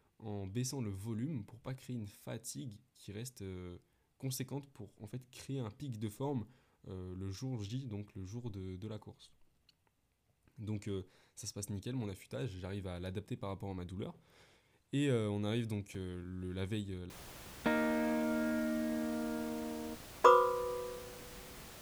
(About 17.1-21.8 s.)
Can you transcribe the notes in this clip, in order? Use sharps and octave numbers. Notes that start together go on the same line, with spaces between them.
A#3 D#4
F#4 B4 C5 B5 D6 D#6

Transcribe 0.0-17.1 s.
en baissant le volume pour pas créer une fatigue qui reste euh, conséquente pour en fait créer un pic de forme euh, le jour J, donc le jour de, la course. Donc euh, ça se passe nickel, mon affûtage, j'arrive à l'adapter par rapport à ma douleur. Et on arrive donc le, la, veille,